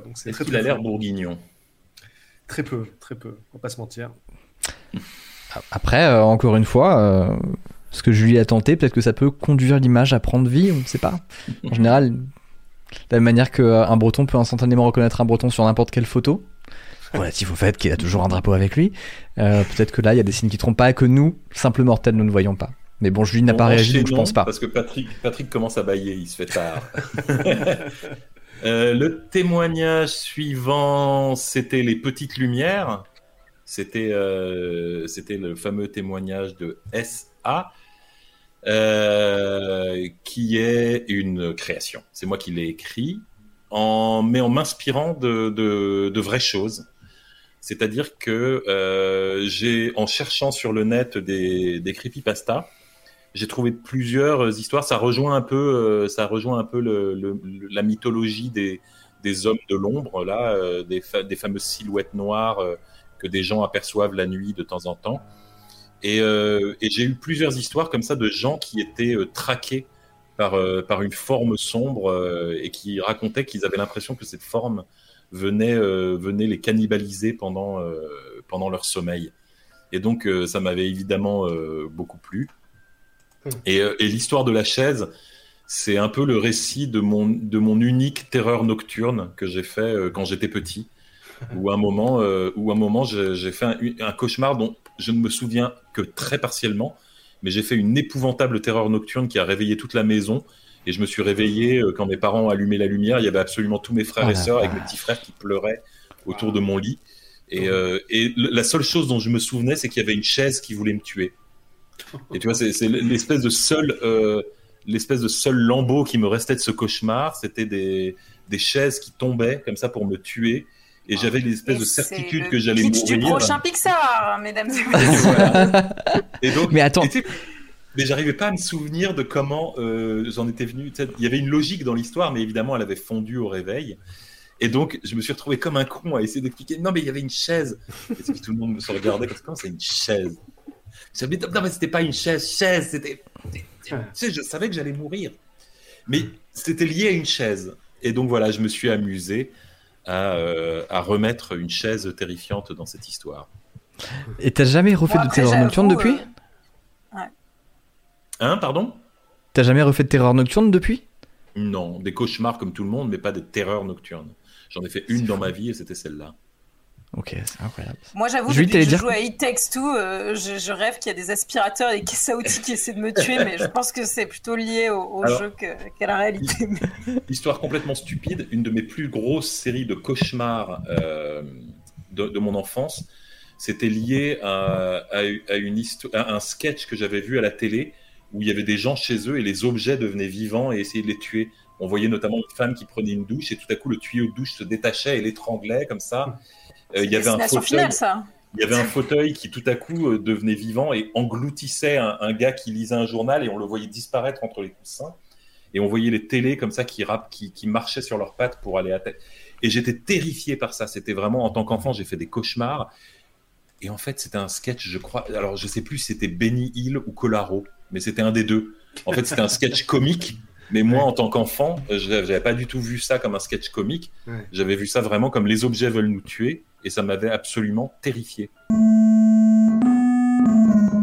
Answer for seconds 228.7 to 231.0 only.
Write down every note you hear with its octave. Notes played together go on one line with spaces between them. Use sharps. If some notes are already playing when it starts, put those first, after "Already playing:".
Already playing: A3
B3
A3
G#3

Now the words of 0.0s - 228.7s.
Donc c'est très, il a l'air bourguignon? Très peu, très peu, on va pas se mentir. Après, euh, encore une fois, euh, ce que lui ai tenté, peut-être que ça peut conduire l'image à prendre vie, on ne sait pas. En général, de la même manière qu'un euh, breton peut instantanément reconnaître un breton sur n'importe quelle photo, relatif au fait qu'il a toujours un drapeau avec lui, euh, peut-être que là, il y a des signes qui trompent pas et que nous, simples mortels, nous ne voyons pas. Mais bon, Julie n'a pas réagi, donc je pense pas. Parce que Patrick, Patrick commence à bailler, il se fait tard. Euh, le témoignage suivant, c'était les petites lumières. C'était c'était le fameux témoignage de SA. Euh, qui est une création. C'est moi qui l'ai écrit, en, mais en m'inspirant de, de, de, vraies choses. C'est-à-dire que euh, j'ai, en cherchant sur le net des, des creepypasta, j'ai trouvé plusieurs histoires. Ça rejoint un peu, euh, ça rejoint un peu le, le, la mythologie des, des hommes de l'ombre, là, euh, des, des fameuses silhouettes noires que des gens aperçoivent la nuit de temps en temps. Et, euh, et j'ai eu plusieurs histoires comme ça de gens qui étaient euh, traqués par, euh, par une forme sombre euh, et qui racontaient qu'ils avaient l'impression que cette forme venait, venait les cannibaliser pendant, pendant leur sommeil. Et donc, ça m'avait évidemment beaucoup plu. Hmm. Et, et l'histoire de la chaise, c'est un peu le récit de mon, de mon unique terreur nocturne que j'ai fait quand j'étais petit. Où un moment, où un moment j'ai fait un, un, cauchemar dont je ne me souviens que très partiellement, mais j'ai fait une épouvantable terreur nocturne qui a réveillé toute la maison. Et je me suis réveillé euh, quand mes parents allumaient la lumière. Il y avait absolument tous mes frères et sœurs avec mes petits frères qui pleuraient autour de mon lit. Et, euh, et la seule chose dont je me souvenais, c'est qu'il y avait une chaise qui voulait me tuer. Et tu vois, c'est l'espèce de seul, euh, l'espèce de seul lambeau qui me restait de ce cauchemar. C'était des, des chaises qui tombaient comme ça pour me tuer et j'avais l'espèce de certitude que j'allais mourir. du prochain Pixar, mesdames et messieurs. et donc, mais attends. Mais j'arrivais pas à me souvenir de comment euh, j'en étais venu. Il y avait une logique dans l'histoire, mais évidemment, elle avait fondu au réveil. Et donc, je me suis retrouvé comme un con à essayer d'expliquer. Non, mais il y avait une chaise. Et tout le monde me regardait comme c'est une chaise? Non, mais c'était pas une chaise, chaise, c'était. Tu sais, je savais que j'allais mourir. Mais c'était lié à une chaise. Et donc voilà, je me suis amusé euh, à, remettre une chaise terrifiante dans cette histoire. Et t'as jamais refait de terreur nocturne depuis? euh, ouais. Hein, pardon? T'as jamais refait de terreur nocturne depuis? Non, des cauchemars comme tout le monde, mais pas de terreur nocturne. J'en ai fait une dans ma vie et c'était celle-là. Ok, c'est incroyable. Moi, j'avoue, depuis que je joue à It Takes Two, euh, je, rêve qu'il y a des aspirateurs et des caisses à outils qui essaient de me tuer, mais je pense que c'est plutôt lié au, jeu qu'à la réalité. Histoire complètement stupide, une de mes plus grosses séries de cauchemars euh, de, mon enfance, c'était lié à, une histoire, un sketch que j'avais vu à la télé où il y avait des gens chez eux et les objets devenaient vivants et essayaient de les tuer. On voyait notamment une femme qui prenait une douche et tout à coup le tuyau de douche se détachait et l'étranglait comme ça. Euh, il y avait un fauteuil. ça. Il y avait un fauteuil qui tout à coup euh, devenait vivant et engloutissait un, gars qui lisait un journal et on le voyait disparaître entre les coussins. Et on voyait les télés comme ça qui, qui, qui marchaient sur leurs pattes pour aller à tête. Et j'étais terrifié par ça. C'était vraiment, en tant qu'enfant, j'ai fait des cauchemars. Et en fait, c'était un sketch, je crois. Alors, je sais plus si c'était Benny Hill ou Colaro, mais c'était un des deux. En fait, c'était un sketch comique. Mais moi, en tant qu'enfant, euh, je j'avais pas du tout vu ça comme un sketch comique. Ouais. J'avais vu ça vraiment comme les objets veulent nous tuer, et ça m'avait absolument terrifié.